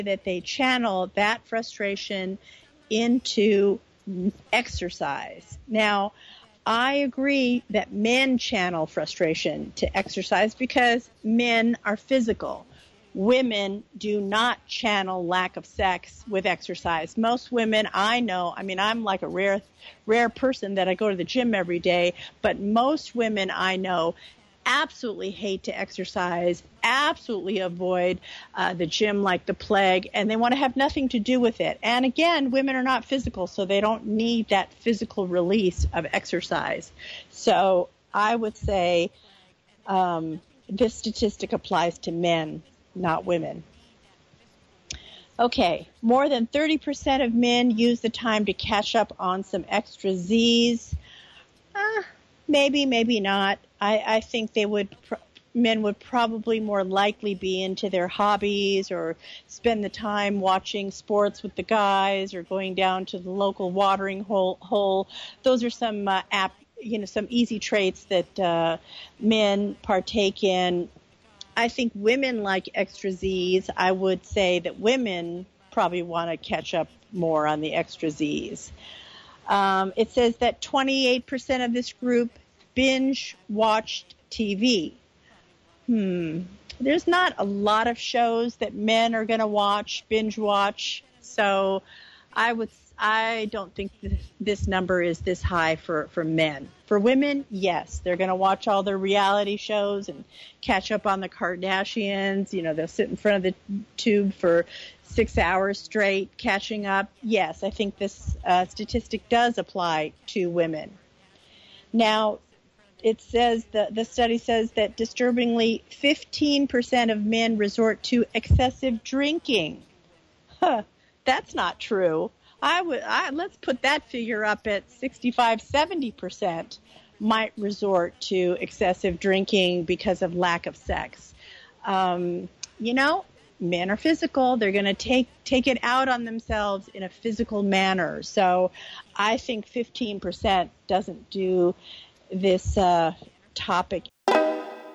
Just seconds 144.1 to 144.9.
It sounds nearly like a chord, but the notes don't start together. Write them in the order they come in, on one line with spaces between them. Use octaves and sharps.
G4 B4 D#4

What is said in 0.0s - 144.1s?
that they channel that frustration into exercise. Now, I agree that men channel frustration to exercise because men are physical women do not channel lack of sex with exercise. Most women I know, I mean, I'm like a rare, rare person that I go to the gym every day, but most women I know absolutely hate to exercise, absolutely avoid uh, the gym like the plague, and they want to have nothing to do with it. And again, women are not physical, so they don't need that physical release of exercise. So I would say um, this statistic applies to men not women. Okay, more than 30% of men use the time to catch up on some extra Z's. Uh, maybe, maybe not. I, I think they would, men would probably more likely be into their hobbies or spend the time watching sports with the guys or going down to the local watering hole. hole. Those are some uh, app, you know, some easy traits that uh, men partake in I think women like extra Z's. I would say that women probably want to catch up more on the extra Z's. Um, it says that 28% of this group binge watched TV. Hmm. There's not a lot of shows that men are going to watch, binge watch. So I would I don't think this number is this high for, for men. For women, yes, they're going to watch all their reality shows and catch up on the Kardashians. You know, they'll sit in front of the tube for six hours straight, catching up. Yes, I think this uh, statistic does apply to women. Now, it says the the study says that disturbingly 15% of men resort to excessive drinking. Huh, that's not true. I would I, let's put that figure up at 65 70% might resort to excessive drinking because of lack of sex. Um, you know, men are physical. They're going to take take it out on themselves in a physical manner. So, I think 15% doesn't do this uh, topic